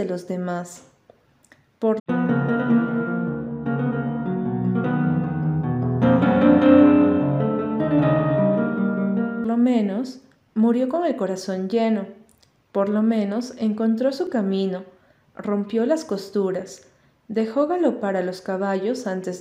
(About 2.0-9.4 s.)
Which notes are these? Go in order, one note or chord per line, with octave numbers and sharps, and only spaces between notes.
F3 B3
C#3 A#3
C#2 A#3
B3
E3 A#3
E3
F3
D2
D2
C#3 A#3
B3
D2
A#3
D2
F#3
B2
F#3
A#3
D#3 B3
F2
D#3
E2
B2
E2
F2 A#3 C4
G3 B3 C#4
F2 C4 D4
F#2 C4 D4
G#3
F#2
C#2
A3
A3
D#2 D#4
D4
C#3 C#4 D#4
C#3
G3
A#3
G3
G3
A#3